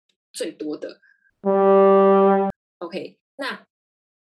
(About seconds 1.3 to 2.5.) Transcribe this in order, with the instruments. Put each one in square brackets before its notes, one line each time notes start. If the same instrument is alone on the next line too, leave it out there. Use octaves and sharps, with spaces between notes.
[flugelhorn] G3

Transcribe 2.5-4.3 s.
OK，那